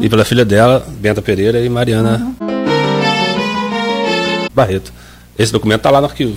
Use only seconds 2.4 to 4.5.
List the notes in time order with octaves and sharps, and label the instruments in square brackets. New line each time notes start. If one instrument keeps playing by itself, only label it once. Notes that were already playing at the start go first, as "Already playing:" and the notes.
Already playing: [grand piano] G#3 E4
C4
[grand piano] D3 [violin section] A#4
[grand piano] G3
[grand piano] A#3 [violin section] A4
[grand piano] F#3
[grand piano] G#3 [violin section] B4
[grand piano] G#3
[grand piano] A#3 [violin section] A#4
[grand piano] C#4
[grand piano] F3 [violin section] A4
[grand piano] G#3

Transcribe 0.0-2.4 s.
e pela filha dela, Benta Pereira e Mariana uhum.